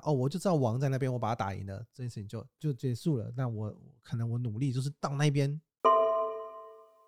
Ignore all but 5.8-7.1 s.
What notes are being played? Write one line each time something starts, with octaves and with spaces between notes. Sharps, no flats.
A4 E5 C6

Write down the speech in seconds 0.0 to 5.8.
哦，我就知道王在那边，我把他打赢了，这件事情就就结束了。那我可能我努力就是到那边